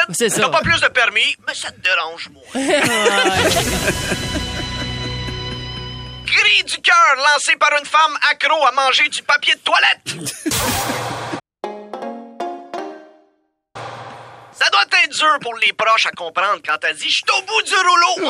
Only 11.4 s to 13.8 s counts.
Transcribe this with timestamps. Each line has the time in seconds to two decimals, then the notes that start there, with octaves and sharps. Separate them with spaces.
11.64 G#3
11.93 C4
12.02 A#3 C#4
12.40 C#4 F4
12.74 F4
12.78 D#4 G4